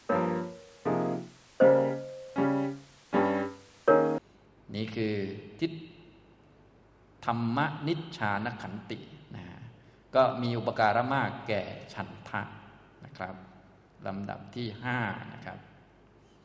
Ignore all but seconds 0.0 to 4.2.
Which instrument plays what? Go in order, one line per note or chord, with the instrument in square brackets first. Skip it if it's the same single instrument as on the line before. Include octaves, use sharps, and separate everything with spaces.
[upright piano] G2 F3 A#3 [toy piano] A#4 C#5
[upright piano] C3 F3 A#3 D#4 G#4
[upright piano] C#3 G3 A#3 [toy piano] C5 D#5
[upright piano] C#3 G3 C#4
G2 G3 C#4
[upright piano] D#3 A#3 C#4 G#4 D#5 [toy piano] A#4 C#5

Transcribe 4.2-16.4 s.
นี่คือทิศธรรมนิชานขันตินะก็มีอุปการะมากแก่ฉันทะนะครับลำดับที่ห้านะครับ